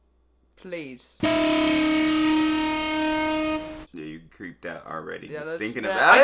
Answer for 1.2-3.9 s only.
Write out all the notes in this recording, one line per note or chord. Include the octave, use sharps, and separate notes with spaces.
D#4 E5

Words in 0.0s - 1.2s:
please.